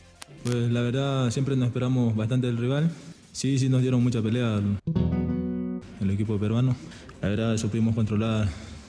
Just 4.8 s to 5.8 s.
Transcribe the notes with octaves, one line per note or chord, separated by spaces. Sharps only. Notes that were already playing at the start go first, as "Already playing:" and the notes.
E3
E2 B2 F#3
F#3 B3
F#3 B3